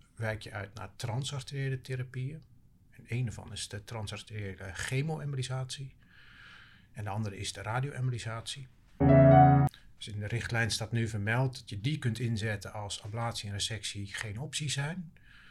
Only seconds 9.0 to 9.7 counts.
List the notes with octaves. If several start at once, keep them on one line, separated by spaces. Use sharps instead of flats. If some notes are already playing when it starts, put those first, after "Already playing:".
Already playing: E2 C#3 E3
E5
F#5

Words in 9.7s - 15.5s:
Dus in de richtlijn staat nu vermeld dat je die kunt inzetten als ablatie en resectie geen optie zijn